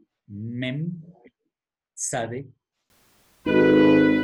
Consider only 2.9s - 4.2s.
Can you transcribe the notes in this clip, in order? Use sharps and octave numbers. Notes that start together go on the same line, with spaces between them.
G#1 D#4 F#4 A4 B4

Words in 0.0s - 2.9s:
mem, sade,